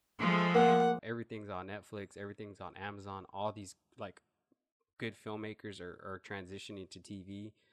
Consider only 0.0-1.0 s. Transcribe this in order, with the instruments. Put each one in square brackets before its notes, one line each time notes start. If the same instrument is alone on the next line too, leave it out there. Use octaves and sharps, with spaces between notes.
[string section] F3 G#3 A3
[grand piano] A#3 [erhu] F#5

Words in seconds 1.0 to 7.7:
Everything's on Netflix. Everything's on Amazon. All these like good filmmakers are, are transitioning to TV.